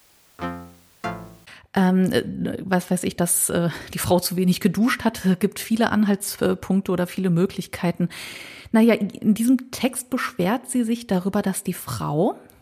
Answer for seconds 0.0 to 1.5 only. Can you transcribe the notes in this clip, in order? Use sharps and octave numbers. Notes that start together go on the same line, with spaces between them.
F2 F3 C4
A1 A2 F3 A3 F5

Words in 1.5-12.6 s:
ähm, äh, was weiß ich, dass äh, die Frau zu wenig geduscht hat, gibt viele Anhaltspunkte oder viele Möglichkeiten. Naja, in diesem Text beschwert sie sich darüber, dass die Frau